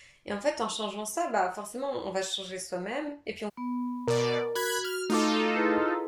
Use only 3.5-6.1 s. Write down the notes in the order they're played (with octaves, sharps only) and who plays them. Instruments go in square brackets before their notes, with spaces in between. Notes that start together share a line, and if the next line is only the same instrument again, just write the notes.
[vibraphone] B3
[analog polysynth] B2 D5 [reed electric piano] A#4
[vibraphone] F#4 [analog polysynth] B5 F#6 G#6
[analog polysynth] F6
[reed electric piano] A3 D6 [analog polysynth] D#4 F4 A4
[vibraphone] E4 G#4 B4